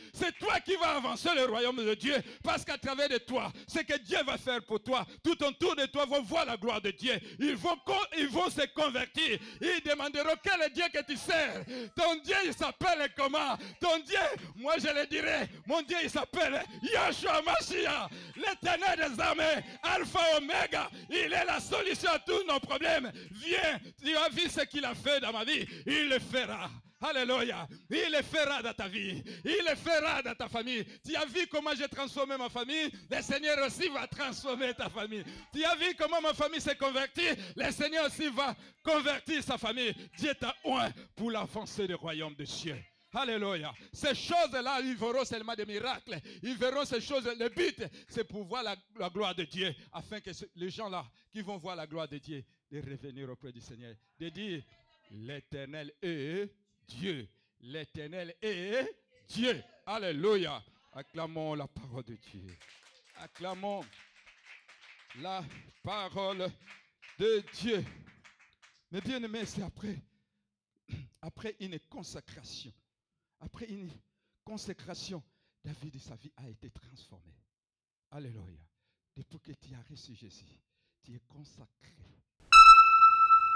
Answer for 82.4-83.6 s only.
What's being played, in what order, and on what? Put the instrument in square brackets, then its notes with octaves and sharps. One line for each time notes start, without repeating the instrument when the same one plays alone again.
[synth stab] E6